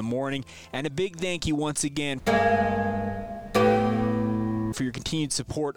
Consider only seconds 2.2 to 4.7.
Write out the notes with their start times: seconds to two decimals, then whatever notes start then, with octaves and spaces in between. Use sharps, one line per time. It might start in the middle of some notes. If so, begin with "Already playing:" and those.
2.26 G2 G#3 A#3
3.55 A2 B3 G4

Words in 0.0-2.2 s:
the morning. And a big thank you once again